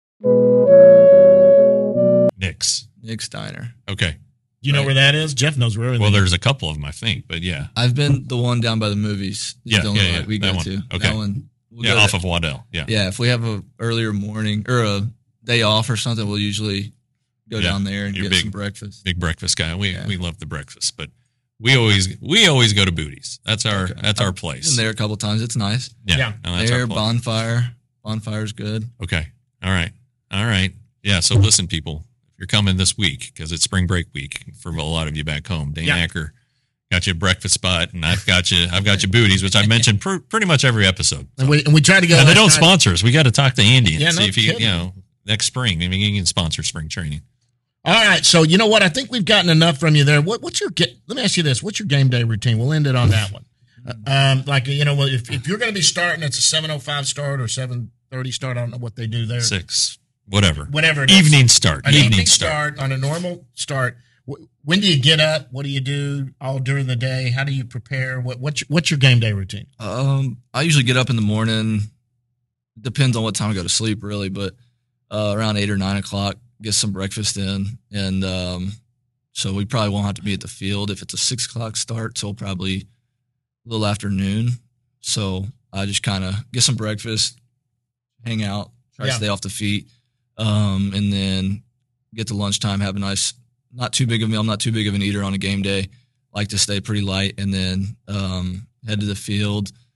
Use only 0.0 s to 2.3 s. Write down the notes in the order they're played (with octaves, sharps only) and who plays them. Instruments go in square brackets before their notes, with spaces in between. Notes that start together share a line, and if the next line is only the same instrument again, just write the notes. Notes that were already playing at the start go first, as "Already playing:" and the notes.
[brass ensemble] B2 G#3 B4
A#2 F3 G#3 C#5
E2 B2 G3
B2 G#3
B2 F#3 A3 D5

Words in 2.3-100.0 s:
Nick's. Nick's Diner. Okay. You know Right. where that is? Jeff knows where everything. Well, there's a couple of them, I think, but yeah, I've been the one down by the movies. is Yeah, the only yeah, one yeah, we that go one. to. Okay. That one. We'll yeah, off to- of Waddell. Yeah. Yeah, if we have a earlier morning or a day off or something, we'll usually go Yeah, down there and you're get big. some breakfast. Big breakfast guy. We Yeah. we love the breakfast, but we always we always go to Booties. That's our Okay. that's our Been place. there a couple times. It's nice. Yeah. Yeah. no, there, our bonfire. Bonfire's good. Okay. All right. All right. Yeah. So listen, people, if you're coming this week, because it's spring break week for a lot of you back home, Dane Yeah. Acker got you a breakfast spot, and I've got you, I've got you booties, which I've mentioned pr- pretty much every episode. and we and we tried to go. They don't night. sponsor us. We got to talk to Andy and Yeah, see no if he, kidding. you know, next spring. I mean, he can sponsor spring training. All right, so you know what? I think we've gotten enough from you there. What, what's your let me ask you this? What's your game day routine? We'll end it on that one. Uh, Um, like you know, if, if you're going to be starting, it's a seven oh five start or seven thirty start. I don't know what they do there. Six, whatever. Whatever. it is. Evening start. An Evening, evening start. start on a normal start. Wh- When do you get up? What do you do all during the day? How do you prepare? What what's your, what's your game day routine? Um, I usually get up in the morning. Depends on what time I go to sleep, really, but uh, around eight or nine o'clock, get some breakfast in, and um, so we probably won't have to be at the field if it's a six o'clock start till probably a little afternoon. So I just kind of get some breakfast, hang out, try Yeah. to stay off the feet, um, and then get to lunchtime, have a nice, not too big of a meal. I'm not too big of an eater on a game day. Like to stay pretty light, and then um, head to the field.